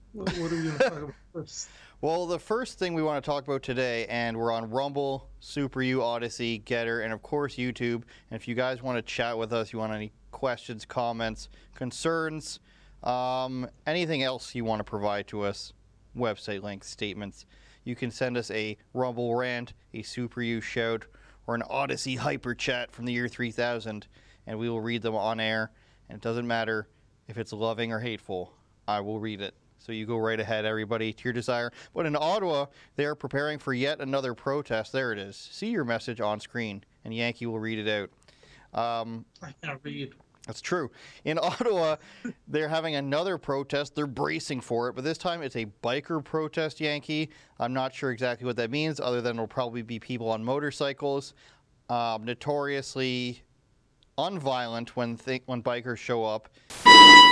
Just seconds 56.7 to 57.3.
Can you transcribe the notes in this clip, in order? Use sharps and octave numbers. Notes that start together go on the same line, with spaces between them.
B5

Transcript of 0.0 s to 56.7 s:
What, what are we going to talk about first? Well, the first thing we want to talk about today, and we're on Rumble, Super U, Odysee, Gettr, and of course YouTube. And if you guys want to chat with us, you want any questions, comments, concerns, um, anything else you want to provide to us, website links, statements, you can send us a Rumble rant, a Super U shout, or an Odysee hyper chat from the year 3000, and we will read them on air. And it doesn't matter if it's loving or hateful, I will read it. So you go right ahead, everybody, to your desire. But in Ottawa, they are preparing for yet another protest. There it is. See your message on screen, and Yankee will read it out. Um, I can't read. That's true. In Ottawa, they're having another protest. They're bracing for it, but this time it's a biker protest, Yankee. I'm not sure exactly what that means, other than it'll probably be people on motorcycles, um, notoriously unviolent when th- when bikers show up